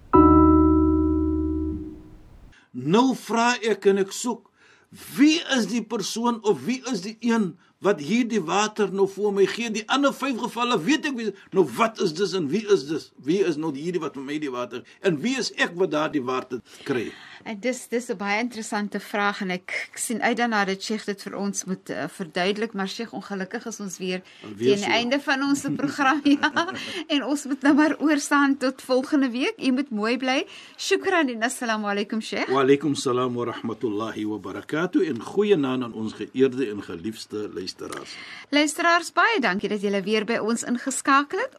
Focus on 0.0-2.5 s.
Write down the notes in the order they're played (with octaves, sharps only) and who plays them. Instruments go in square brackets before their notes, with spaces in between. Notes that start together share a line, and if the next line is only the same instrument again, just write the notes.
[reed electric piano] D#2 D4 D#4 F#4 B5 E6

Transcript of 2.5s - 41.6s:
Nou vra ek en ek soek wie is die persoon of wie is die een wat hierdie water nou vir my gee? Die ander vyf gevalle weet ek wie nou wat is dis en wie is dis? Wie is nou hierdie wat vir my die water en wie is ek wat daardie water kry? En dis dis 'n baie interessante vraag en ek, ek sien uit daarna dat Sheikh dit vir ons moet uh, verduidelik, maar Sheikh ongelukkig is ons weer teen die einde van ons program ja. En ons moet nou maar oorstaan tot volgende week. U moet mooi bly. Shukran en assalamu alaykum Sheikh. Wa alaykum salaam wa rahmatullahi wa barakatuh en goeienaand aan ons geëerde en geliefde luisteraars Luisteraars, baie dankie dat julle weer by ons ingeskakel het.